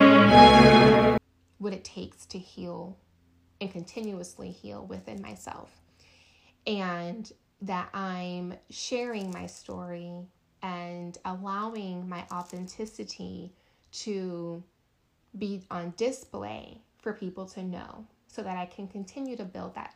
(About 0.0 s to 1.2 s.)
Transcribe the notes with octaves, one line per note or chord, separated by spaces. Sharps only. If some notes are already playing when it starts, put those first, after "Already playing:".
Already playing: A2 G#3 C#4
C#2 B2 A3 G#5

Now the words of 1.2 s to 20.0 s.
what it takes to heal and continuously heal within myself. And that I'm sharing my story and allowing my authenticity to be on display for people to know so that I can continue to build that